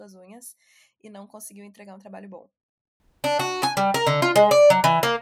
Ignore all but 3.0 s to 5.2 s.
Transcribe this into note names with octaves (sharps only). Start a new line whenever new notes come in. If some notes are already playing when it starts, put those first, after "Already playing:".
D4
F#4
G#5
G3
A#4
D3
F4
G#3
D5
F#3
E3
A#3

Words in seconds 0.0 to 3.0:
as unhas e não conseguiu entregar um trabalho bom.